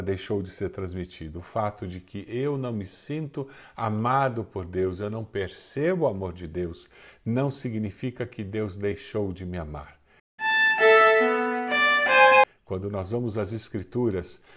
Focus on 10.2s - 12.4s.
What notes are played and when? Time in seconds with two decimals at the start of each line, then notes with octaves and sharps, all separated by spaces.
10.41 A5
10.80 A4 E5
11.19 B3
11.69 D5
12.08 C5 G#5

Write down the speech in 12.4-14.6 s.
Quando nós vamos às Escrituras,